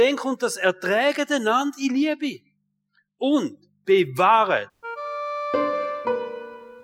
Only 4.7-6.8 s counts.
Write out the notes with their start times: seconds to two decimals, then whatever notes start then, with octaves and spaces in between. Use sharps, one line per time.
4.84 A#4
4.96 D5
5.54 D4 C5
6.05 A#3 B4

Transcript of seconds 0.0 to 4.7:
dann kommt das Erträgen einander in Liebe. Und bewahre